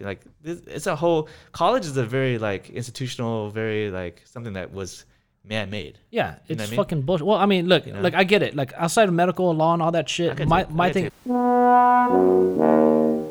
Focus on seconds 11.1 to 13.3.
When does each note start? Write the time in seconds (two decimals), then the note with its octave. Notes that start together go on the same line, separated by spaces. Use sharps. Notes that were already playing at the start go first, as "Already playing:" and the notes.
11.27 B3
12.10 F#2
12.55 D#2